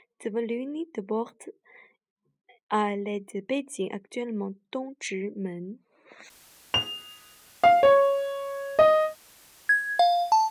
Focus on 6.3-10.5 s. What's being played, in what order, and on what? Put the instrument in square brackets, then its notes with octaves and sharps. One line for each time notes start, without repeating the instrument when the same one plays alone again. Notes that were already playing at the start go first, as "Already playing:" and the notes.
[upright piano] F7
F5
C#5
D#5
[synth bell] G#6
F5
A5